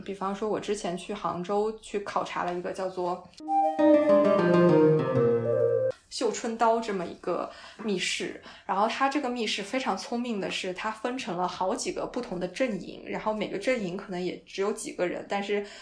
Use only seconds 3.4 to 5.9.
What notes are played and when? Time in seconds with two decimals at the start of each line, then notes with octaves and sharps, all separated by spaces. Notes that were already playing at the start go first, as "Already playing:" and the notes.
Already playing: D#4
3.48 G5
3.63 D#5
3.79 D#4 D5
3.94 D4
4.01 D5
4.09 G#3
4.24 G3 D#5
4.39 F3
4.47 C5
4.54 F3
4.63 C5
4.69 D#3 A#4
4.99 C3
5.06 C5
5.14 A#2 A#4
5.30 A#4
5.45 D5
5.53 C5
5.60 A#4
5.69 C5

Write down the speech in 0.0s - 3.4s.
比方说，我之前去杭州去考察了一个叫做。